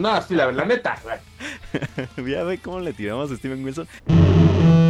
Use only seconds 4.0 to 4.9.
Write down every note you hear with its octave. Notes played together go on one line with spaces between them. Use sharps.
F#2 D3 E3
D3
E3
D3
E3